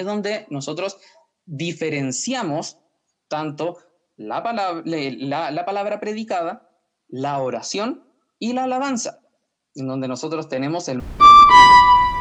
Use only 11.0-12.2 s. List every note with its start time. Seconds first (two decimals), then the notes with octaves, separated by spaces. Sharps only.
11.22 D6
11.52 B5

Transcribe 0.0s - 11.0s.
es donde nosotros diferenciamos tanto la palabra, la, palabra predicada, la oración y la alabanza, en donde nosotros tenemos el